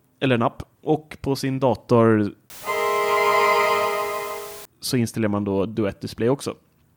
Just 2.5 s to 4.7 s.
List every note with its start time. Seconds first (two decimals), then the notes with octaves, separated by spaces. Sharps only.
2.66 G#4 A#4 D#5 E5 B5 C6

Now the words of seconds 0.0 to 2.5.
eller en app och på sin dator